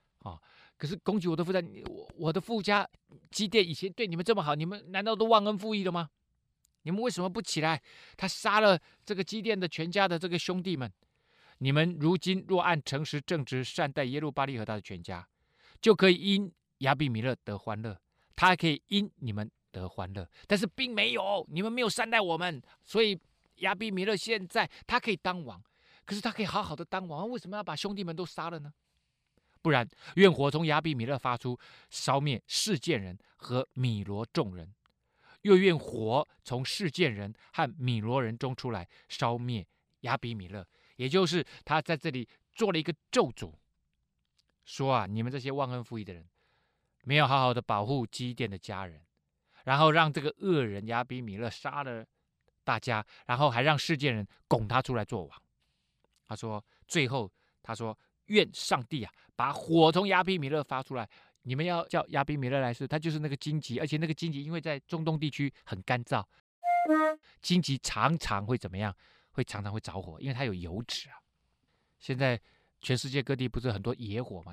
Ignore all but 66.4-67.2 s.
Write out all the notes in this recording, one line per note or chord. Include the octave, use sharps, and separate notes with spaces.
F5
D#4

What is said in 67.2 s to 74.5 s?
荆棘常常会怎么样？会常常会着火，因为它有油脂啊。现在全世界各地不是很多野火嘛？